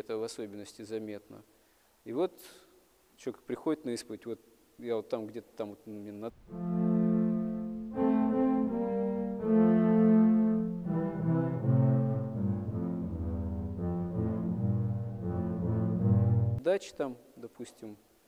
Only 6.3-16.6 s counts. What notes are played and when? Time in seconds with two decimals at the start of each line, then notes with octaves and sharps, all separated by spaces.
6.49 F3 A3
7.96 A3 C4
8.31 A3 C4
8.68 G3 A#3
9.41 F3 A3
10.87 E3 G3
11.23 C3 E3
11.60 A2 C3
12.33 G2 A#2
12.70 F2 A2
13.06 E2 G2
13.79 F2
14.15 F2 A2
14.52 G2 A#2
15.25 F2 A2
15.62 F2 A2
15.98 G2 A#2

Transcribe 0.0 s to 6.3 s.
это в особенности заметно. И вот человек приходит на исповедь, вот я вот там где-то там вот на